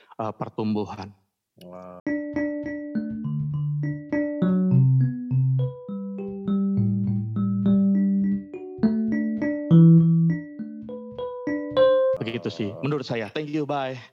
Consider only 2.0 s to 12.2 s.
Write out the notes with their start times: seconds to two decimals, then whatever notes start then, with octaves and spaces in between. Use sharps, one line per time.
2.07 D4
2.36 D4
2.66 D4
2.95 A3
3.25 D3
3.54 D3
3.84 D4
4.13 D4
4.42 F#3
4.71 C3
5.01 B3
5.31 C3
5.59 B4
5.89 G3
6.19 G4
6.48 G3
6.77 A2
7.07 A2
7.36 G3
7.66 G3
7.95 D4
8.24 D4
8.54 F#4
8.83 A3
9.12 D4
9.42 D4
9.71 E3
10.00 E3
10.30 D4
10.59 A3
10.89 B4
11.18 B4
11.47 D4
11.77 C5